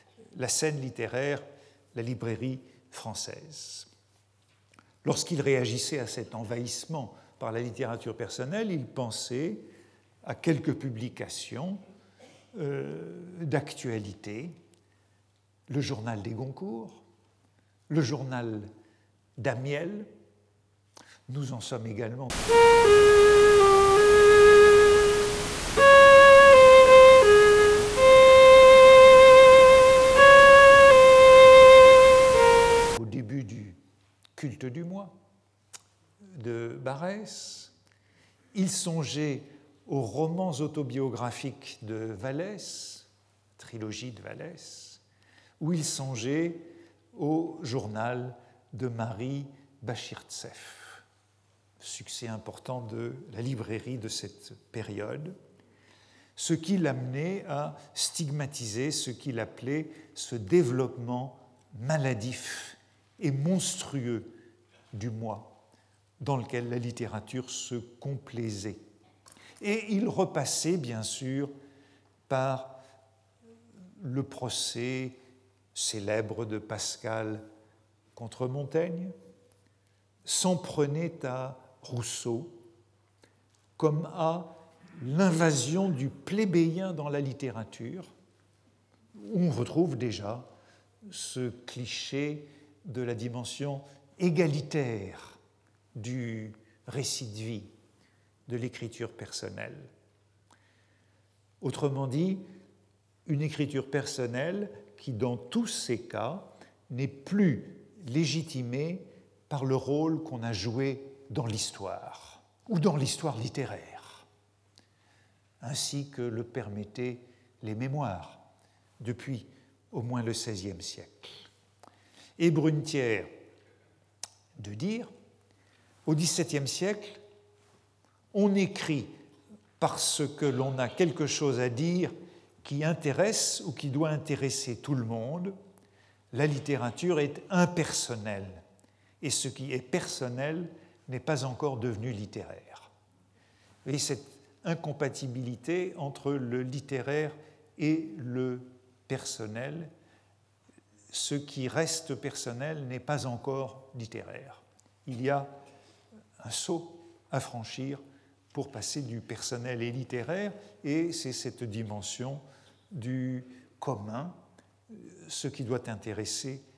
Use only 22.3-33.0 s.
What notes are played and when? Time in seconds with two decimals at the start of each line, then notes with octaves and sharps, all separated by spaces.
22.51 A#4
22.88 G#4
23.60 G4
23.97 G#4
25.80 C#5
26.53 C5
26.89 C5
27.25 G#4
27.99 C5
30.17 C#5
30.90 C5
32.36 A#4